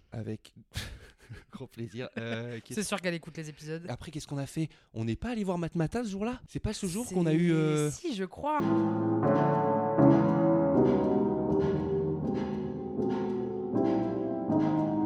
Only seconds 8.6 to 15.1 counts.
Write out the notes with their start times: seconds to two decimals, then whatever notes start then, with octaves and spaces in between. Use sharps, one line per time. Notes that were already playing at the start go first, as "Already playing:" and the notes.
Already playing: A2 E3 G#3 C4 F4
9.23 D3 F3 A3 C#4
9.98 E2 C#3 E3 G#3 C#4
10.73 C#2 B2 G3 B3 D#4
11.48 F1 D#2 D3 G3
12.22 B2 G#3 C4
12.97 B2 G#3 C4 F4 A4
13.73 B1 A#2 G3 C4 E4
14.48 G#2 D#3 G#3 C4 D#4